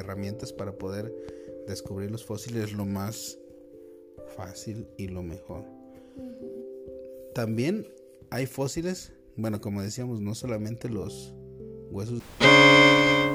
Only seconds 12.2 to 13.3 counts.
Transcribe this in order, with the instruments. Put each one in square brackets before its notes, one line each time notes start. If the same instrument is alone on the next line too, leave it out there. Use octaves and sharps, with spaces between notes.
[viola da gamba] C#3 D4 C5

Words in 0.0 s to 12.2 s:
herramientas para poder descubrir los fósiles lo más fácil y lo mejor. También hay fósiles, bueno, como decíamos, no solamente los huesos